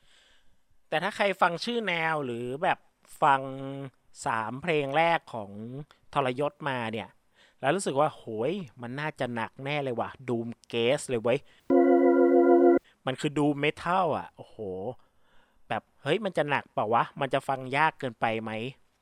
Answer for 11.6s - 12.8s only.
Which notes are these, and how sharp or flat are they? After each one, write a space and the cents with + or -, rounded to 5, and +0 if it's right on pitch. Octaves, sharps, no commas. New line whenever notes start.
C#4 -45 F4 +0 B4 +0